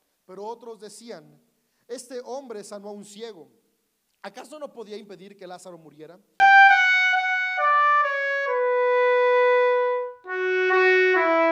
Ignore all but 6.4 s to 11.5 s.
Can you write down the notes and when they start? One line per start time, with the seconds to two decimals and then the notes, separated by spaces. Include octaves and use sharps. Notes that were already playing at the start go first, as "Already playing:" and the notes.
Already playing: G5
6.70 F#5
7.14 F#5
7.58 D5
8.03 C#5
8.48 B4
10.27 F#4
10.71 F#4
11.16 E4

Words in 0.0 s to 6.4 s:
pero otros decían, este hombre sanó a un ciego. ¿Acaso no podía impedir que Lázaro muriera?